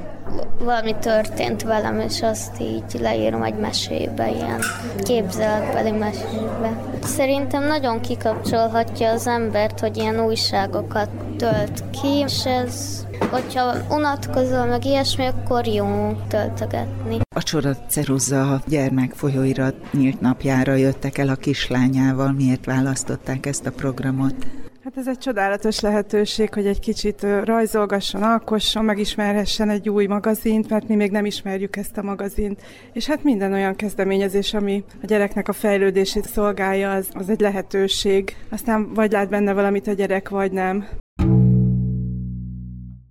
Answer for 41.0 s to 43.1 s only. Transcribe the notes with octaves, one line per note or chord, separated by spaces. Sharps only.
B1 E4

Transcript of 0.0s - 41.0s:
valami történt velem, és azt így leírom egy mesébe, ilyen képzeletbeli mesébe. Szerintem nagyon kikapcsolhatja az embert, hogy ilyen újságokat tölt ki, és ez, hogyha unatkozol, meg ilyesmi, akkor jó töltögetni. A Csoda Ceruza gyermek folyóirat nyílt napjára jöttek el a kislányával. Miért választották ezt a programot? Hát ez egy csodálatos lehetőség, hogy egy kicsit rajzolgasson, alkosson, megismerhessen egy új magazint, mert mi még nem ismerjük ezt a magazint. És hát minden olyan kezdeményezés, ami a gyereknek a fejlődését szolgálja, az, az egy lehetőség. Aztán vagy lát benne valamit a gyerek, vagy nem.